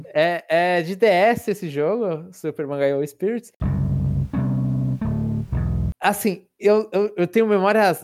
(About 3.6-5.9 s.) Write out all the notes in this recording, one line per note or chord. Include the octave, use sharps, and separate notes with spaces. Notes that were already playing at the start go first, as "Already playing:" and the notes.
F#1 C2 F#2
C3 G3 B3 C#4
D1 A3
B1 E2 G#2